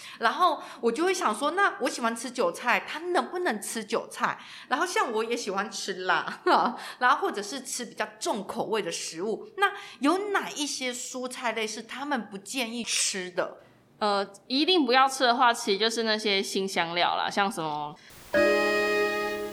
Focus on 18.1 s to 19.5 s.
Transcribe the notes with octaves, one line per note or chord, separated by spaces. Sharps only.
G#3 D#4 F4 G#4 D5 D#5